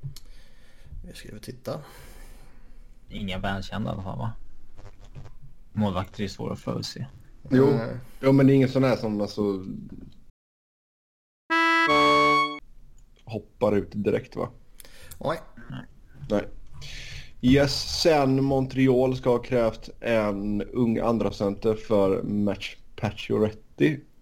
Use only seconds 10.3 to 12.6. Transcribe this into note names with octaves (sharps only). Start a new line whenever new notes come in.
E4
D3 C#6